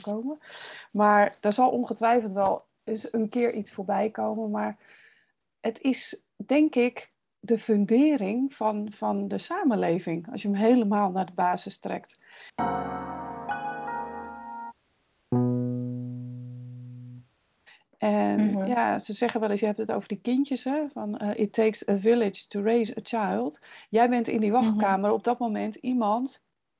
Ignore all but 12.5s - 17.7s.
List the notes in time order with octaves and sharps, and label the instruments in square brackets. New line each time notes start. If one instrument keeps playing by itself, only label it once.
[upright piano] D#2 C#3 F#3 [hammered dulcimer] A3 A#3 C4 [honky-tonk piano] F#5
[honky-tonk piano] G#5 F#6
[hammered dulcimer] A#4
[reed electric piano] B2 B3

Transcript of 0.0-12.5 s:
komen. Maar daar zal ongetwijfeld wel eens een keer iets voorbij komen, maar het is, denk ik, de fundering van, van de samenleving, als je hem helemaal naar de basis trekt.